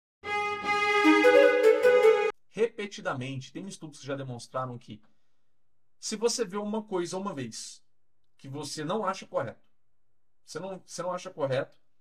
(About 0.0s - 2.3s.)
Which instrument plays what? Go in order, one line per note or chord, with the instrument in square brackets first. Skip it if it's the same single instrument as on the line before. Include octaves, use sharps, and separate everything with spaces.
[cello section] G#4
G#4
[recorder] D#4
B4
C#5
B4
A4
[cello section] G#4 [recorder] B4
[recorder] A4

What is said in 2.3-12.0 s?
repetidamente, tem estudos que já demonstraram que se você vê uma coisa uma vez que você não acha correto, você não, você não acha correto